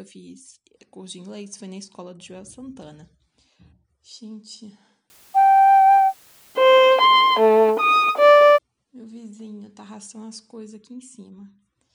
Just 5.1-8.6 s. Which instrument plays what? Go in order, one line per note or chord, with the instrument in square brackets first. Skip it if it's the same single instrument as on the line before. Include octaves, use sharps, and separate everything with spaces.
[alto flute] G5
[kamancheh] C5
C6
A3
D#6
D5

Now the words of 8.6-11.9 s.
meu vizinho tá arrastando as coisas aqui em cima.